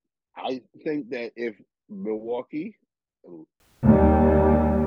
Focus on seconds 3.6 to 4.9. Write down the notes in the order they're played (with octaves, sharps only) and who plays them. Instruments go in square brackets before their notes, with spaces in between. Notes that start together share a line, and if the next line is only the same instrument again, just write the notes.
[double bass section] D#2 G3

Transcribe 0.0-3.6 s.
I think that if Milwaukee